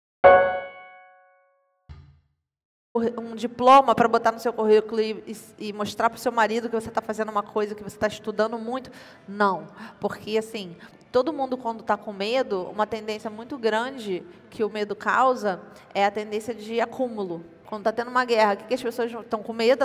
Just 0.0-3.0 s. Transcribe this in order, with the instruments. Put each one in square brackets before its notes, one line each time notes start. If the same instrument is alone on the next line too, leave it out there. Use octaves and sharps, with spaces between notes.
[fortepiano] C#5 F#5